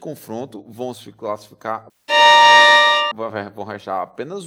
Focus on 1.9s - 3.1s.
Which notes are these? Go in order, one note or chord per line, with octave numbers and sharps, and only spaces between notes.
D5 A#5